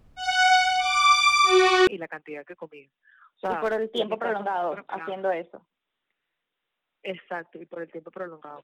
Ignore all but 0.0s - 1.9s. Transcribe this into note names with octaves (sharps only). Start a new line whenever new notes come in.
F#5
D6
F#4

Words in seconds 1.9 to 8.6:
y la cantidad que comía y por el tiempo prolongado haciendo eso. Exacto, y por el tiempo prolongado.